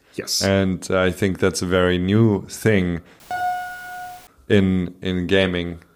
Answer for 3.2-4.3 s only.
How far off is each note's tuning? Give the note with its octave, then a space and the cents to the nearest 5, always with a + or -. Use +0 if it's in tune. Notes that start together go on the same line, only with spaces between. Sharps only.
F#5 -40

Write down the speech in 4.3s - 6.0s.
in in gaming